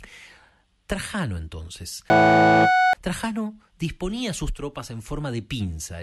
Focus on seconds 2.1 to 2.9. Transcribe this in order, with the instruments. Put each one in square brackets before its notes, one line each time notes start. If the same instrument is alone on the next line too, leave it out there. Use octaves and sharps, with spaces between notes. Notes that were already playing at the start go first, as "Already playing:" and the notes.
Already playing: [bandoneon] A2 E3 F#5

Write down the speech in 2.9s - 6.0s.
Trajano disponía sus tropas en forma de pinza.